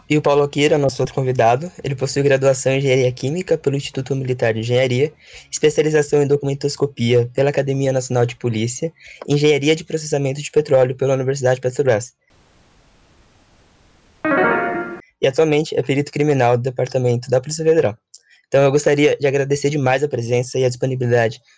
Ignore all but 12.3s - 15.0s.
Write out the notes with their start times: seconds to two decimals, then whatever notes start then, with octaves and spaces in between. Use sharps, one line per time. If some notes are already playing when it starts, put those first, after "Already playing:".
14.25 D#4
14.31 C#4
14.38 F#4
14.44 A#3
14.50 F4